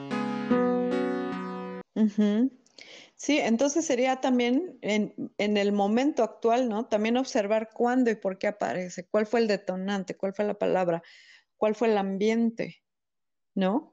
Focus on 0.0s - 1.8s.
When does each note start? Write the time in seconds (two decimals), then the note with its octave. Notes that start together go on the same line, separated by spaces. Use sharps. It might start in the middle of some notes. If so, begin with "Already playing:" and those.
Already playing: C#3
0.11 G#3 B3 G#4
0.50 F#3 B3
0.91 C#4 F#4
1.32 F#3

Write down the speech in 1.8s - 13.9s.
Sí, entonces sería también en, en, el momento actual, ¿no? También observar cuándo y por qué aparece, cuál fue el detonante, cuál fue la palabra, cuál fue el ambiente, ¿no?